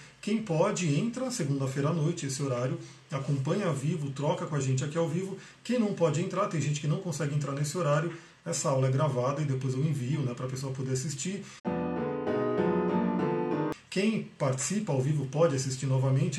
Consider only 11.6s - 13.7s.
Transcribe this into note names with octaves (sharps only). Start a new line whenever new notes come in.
F2 F3 B3 D4
D3 G#3 B3
B2 G#3 D#4
F#2 F3 G#3 B3
F#2 F3 A#3 D4
D3 F3 B3
D#3 G#3 D4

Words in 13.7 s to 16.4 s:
Quem participa ao vivo pode assistir novamente.